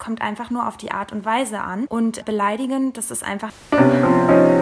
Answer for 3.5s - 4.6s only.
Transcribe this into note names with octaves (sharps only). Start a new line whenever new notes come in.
D4
C3 B3 C#4
F3 C4
F3 C#4 D#4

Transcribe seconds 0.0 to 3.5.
kommt einfach nur auf die Art und Weise an. Und beleidigen, das ist einfach